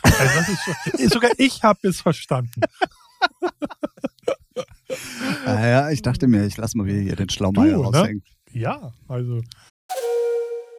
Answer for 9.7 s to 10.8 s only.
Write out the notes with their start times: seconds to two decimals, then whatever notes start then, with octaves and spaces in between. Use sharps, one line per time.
9.90 F#5
9.96 C5
10.02 A#4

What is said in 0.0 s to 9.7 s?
Also das ist schon, sogar ich habe es verstanden. Ah ja, ich dachte mir, ich lasse mal wieder hier den Schlaumeier Du, ne? raushängen. Ja, also